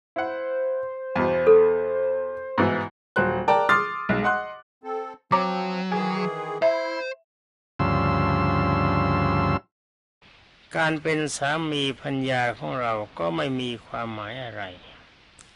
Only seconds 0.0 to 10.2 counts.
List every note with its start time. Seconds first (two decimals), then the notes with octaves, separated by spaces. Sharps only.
0.16 E4 C5 F#5
1.16 E2 B2
1.47 A4
2.58 G#2 B2 E3
3.16 D#1 F#3 C5 F#6
3.48 A#4 D5 G5 A5 A#5
3.69 C6 D6 D#6 F6 A6 C7
4.09 B1 G#3
4.23 D#5 F#5 C6 F#6
4.84 C4 A4
5.32 F3 F#3 C4 C#5 A#5 D6
5.92 D#3 E3 G#4 G#5
6.62 E4 C5 E5
7.79 D2 G2 C#3 F3 C6 E6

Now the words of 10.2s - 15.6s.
การเป็นสามีพัญญาของเราก็ไม่มีความหมายอะไร